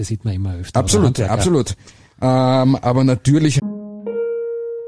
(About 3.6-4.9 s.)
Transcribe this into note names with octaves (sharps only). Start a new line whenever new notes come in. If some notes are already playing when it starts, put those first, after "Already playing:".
G#3
A#4